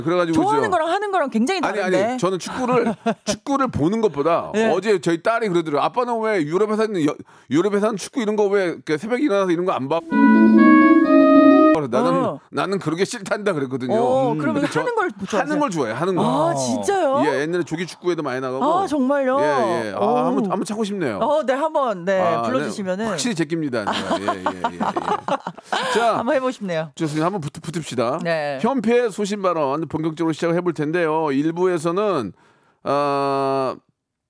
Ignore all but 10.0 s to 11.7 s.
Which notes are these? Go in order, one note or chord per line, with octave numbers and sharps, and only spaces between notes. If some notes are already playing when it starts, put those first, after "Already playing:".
Already playing: E4
A3 C#4 B4
A3 C#4
C#4 E4
C#4 E4
B3 D#4 C#5
C#4 E4
C#4 E4 D#5
C#4 E4
C#4 E4
D#4 F#4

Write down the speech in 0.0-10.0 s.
그래가지고 좋아하는 저- 거랑 하는 거랑 굉장히 아니 다른데. 아니 저는 축구를 축구를 보는 것보다 네. 어제 저희 딸이 그러더라고요. 아빠는 왜 유럽에 사는 여- 유럽에 사는 축구 이런 거왜 새벽에 일어나서 이런 거안 봐?